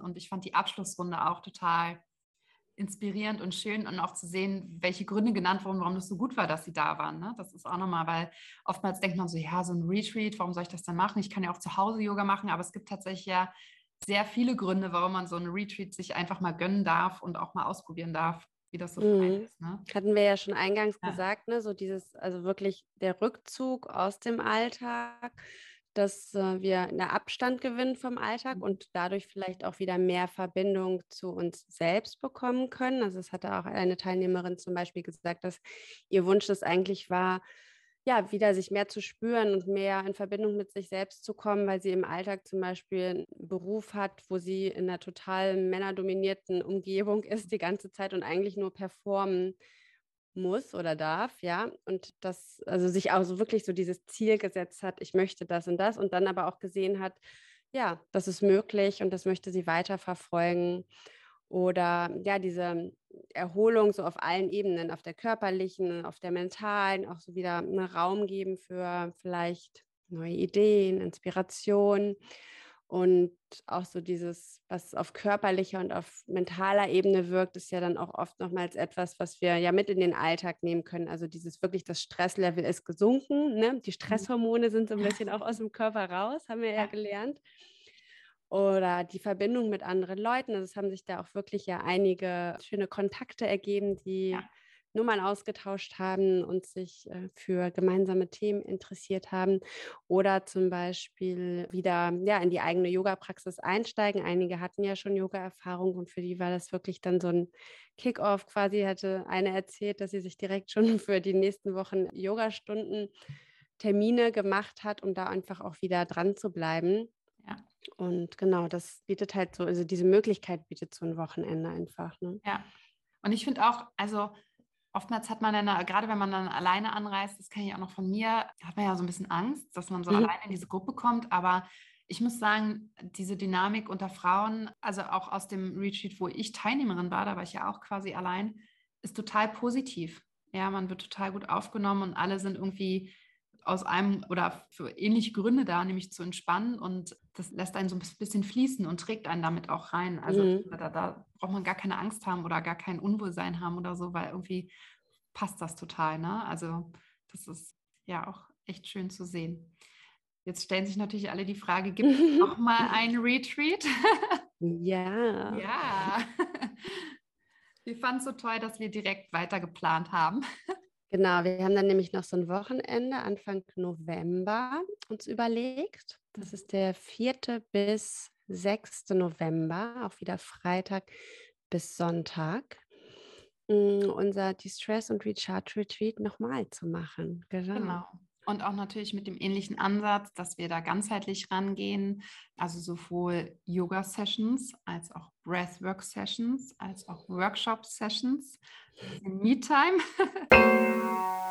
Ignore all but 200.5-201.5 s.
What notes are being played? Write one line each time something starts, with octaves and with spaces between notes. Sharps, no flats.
F#3 A3 A#3 C5 C7 D#7 E7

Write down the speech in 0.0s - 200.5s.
Und ich fand die Abschlussrunde auch total inspirierend und schön und auch zu sehen, welche Gründe genannt wurden, warum das so gut war, dass sie da waren. Ne? Das ist auch nochmal, weil oftmals denkt man so, ja, so ein Retreat, warum soll ich das dann machen? Ich kann ja auch zu Hause Yoga machen, aber es gibt tatsächlich ja sehr viele Gründe, warum man so ein Retreat sich einfach mal gönnen darf und auch mal ausprobieren darf, wie das so mhm. ist. Ne? Hatten wir ja schon eingangs ja. gesagt, ne? so dieses, also wirklich der Rückzug aus dem Alltag, dass äh, wir einen Abstand gewinnen vom Alltag mhm. und dadurch vielleicht auch wieder mehr Verbindung zu uns selbst bekommen können. Also es hatte auch eine Teilnehmerin zum Beispiel gesagt, dass ihr Wunsch das eigentlich war, ja, wieder sich mehr zu spüren und mehr in Verbindung mit sich selbst zu kommen, weil sie im Alltag zum Beispiel einen Beruf hat, wo sie in einer total männerdominierten Umgebung ist die ganze Zeit und eigentlich nur performen muss oder darf, ja, und das, also sich auch so wirklich so dieses Ziel gesetzt hat, ich möchte das und das und dann aber auch gesehen hat, ja, das ist möglich und das möchte sie weiter verfolgen. Oder ja, diese Erholung so auf allen Ebenen, auf der körperlichen, auf der mentalen, auch so wieder einen Raum geben für vielleicht neue Ideen, Inspiration. Und auch so dieses, was auf körperlicher und auf mentaler Ebene wirkt, ist ja dann auch oft nochmals etwas, was wir ja mit in den Alltag nehmen können. Also dieses wirklich, das Stresslevel ist gesunken. Ne? Die mhm. Stresshormone sind so ein bisschen auch aus dem Körper raus, haben wir ja gelernt. Oder die Verbindung mit anderen Leuten. Also es haben sich da auch wirklich ja einige schöne Kontakte ergeben, die ja Nummern ausgetauscht haben und sich äh, für gemeinsame Themen interessiert haben oder zum Beispiel wieder ja, in die eigene Yoga-Praxis einsteigen. Einige hatten ja schon Yoga-Erfahrung und für die war das wirklich dann so ein Kick-off quasi. Hatte eine erzählt, dass sie sich direkt schon für die nächsten Wochen Yogastunden Termine gemacht hat, um da einfach auch wieder dran zu bleiben. Ja. Und genau, das bietet halt so, also diese Möglichkeit bietet so ein Wochenende einfach. Ne? Ja. Und ich finde auch, also oftmals hat man dann, gerade wenn man dann alleine anreist, das kenne ich auch noch von mir, hat man ja so ein bisschen Angst, dass man so mhm. alleine in diese Gruppe kommt. Aber ich muss sagen, diese Dynamik unter Frauen, also auch aus dem Retreat, wo ich Teilnehmerin war, da war ich ja auch quasi allein, ist total positiv. Ja, man wird total gut aufgenommen und alle sind irgendwie aus einem oder für ähnliche Gründe da, nämlich zu entspannen und das lässt einen so ein bisschen fließen und trägt einen damit auch rein. Also mhm. da, da, braucht man gar keine Angst haben oder gar kein Unwohlsein haben oder so, weil irgendwie passt das total. Ne? Also das ist ja auch echt schön zu sehen. Jetzt stellen sich natürlich alle die Frage, gibt es noch mal ein Retreat? ja. Ja. Wir fanden es so toll, dass wir direkt weiter geplant haben. Genau, wir haben dann nämlich noch so ein Wochenende Anfang November uns überlegt. Das ist der 4. bis 6. November, auch wieder Freitag bis Sonntag. Um, unser Distress und Recharge Retreat nochmal zu machen. Genau. genau. Und auch natürlich mit dem ähnlichen Ansatz, dass wir da ganzheitlich rangehen, also sowohl Yoga-Sessions als auch Breathwork-Sessions, als auch Workshop-Sessions, Me-Time.